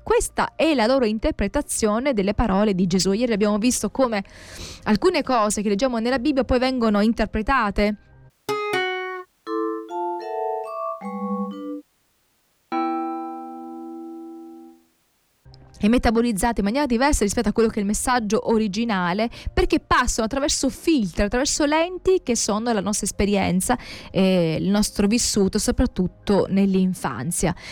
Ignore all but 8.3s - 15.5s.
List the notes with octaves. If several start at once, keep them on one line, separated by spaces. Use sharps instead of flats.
G#4
F#4
E4 A4 C6 D6
F4 F5 A5
A4 A#4 E5 F#5 A5
E5 C#6 D6
G3 G#3 B4 C#6
D4 B4
B3 E4 G5 E6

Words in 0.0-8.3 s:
Questa è la loro interpretazione delle parole di Gesù. Ieri abbiamo visto come alcune cose che leggiamo nella Bibbia poi vengono interpretate